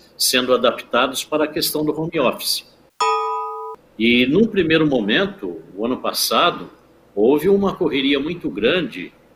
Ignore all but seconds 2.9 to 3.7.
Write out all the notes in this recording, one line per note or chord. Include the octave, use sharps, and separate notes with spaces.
A4 G#5 B5 D#6